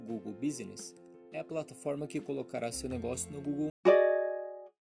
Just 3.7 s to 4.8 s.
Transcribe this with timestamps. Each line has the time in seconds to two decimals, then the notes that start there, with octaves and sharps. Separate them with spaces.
3.85 F#4 G#4 D5 D#5